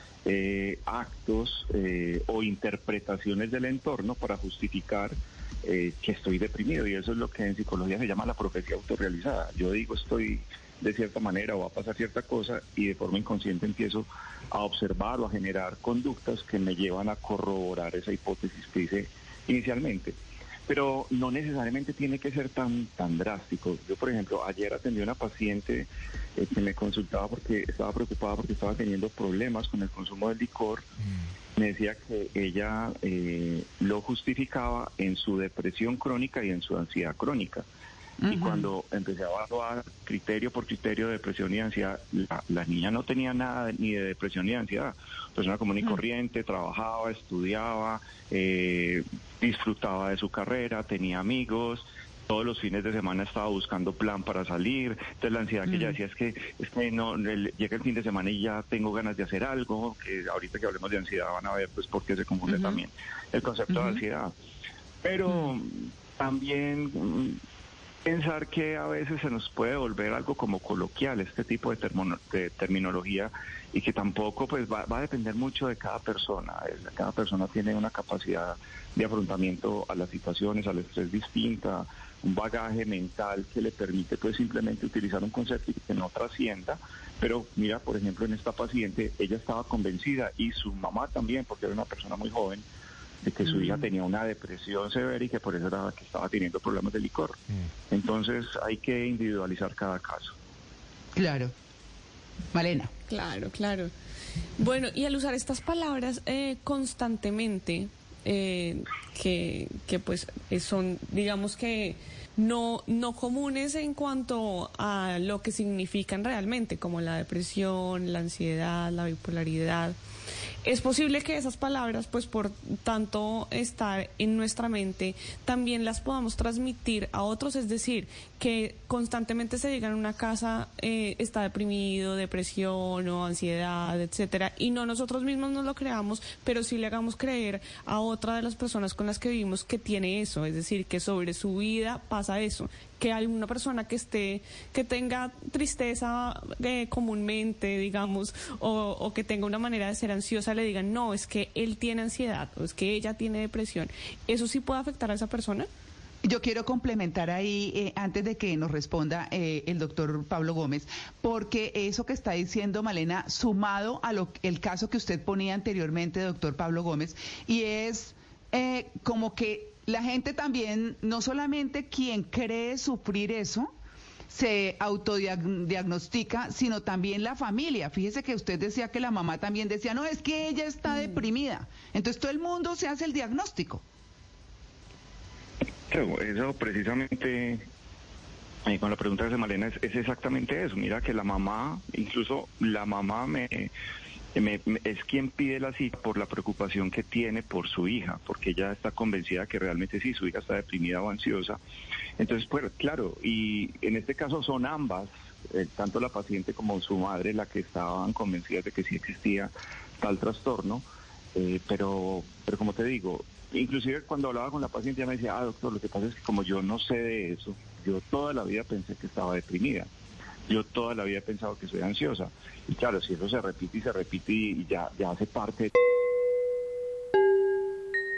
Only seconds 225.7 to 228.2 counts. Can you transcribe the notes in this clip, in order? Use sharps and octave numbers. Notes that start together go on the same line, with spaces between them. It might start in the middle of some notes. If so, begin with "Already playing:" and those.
B4
G4
A#6